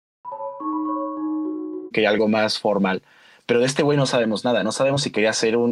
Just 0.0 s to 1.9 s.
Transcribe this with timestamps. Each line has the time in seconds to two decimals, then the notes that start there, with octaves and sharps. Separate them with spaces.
0.25 B5
0.32 C#5 A5
0.60 D#4 C#6
0.73 B5
0.85 C#5 C#6
1.17 D#4
1.45 F#4
1.73 F#4